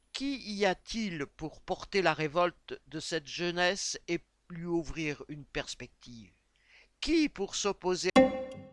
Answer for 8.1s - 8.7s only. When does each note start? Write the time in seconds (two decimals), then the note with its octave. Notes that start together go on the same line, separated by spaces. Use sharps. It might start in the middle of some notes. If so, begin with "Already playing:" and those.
8.16 C4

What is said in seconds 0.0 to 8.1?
qui y a-t-il pour porter la révolte de cette jeunesse et lui ouvrir une perspective? Qui pour s'opposer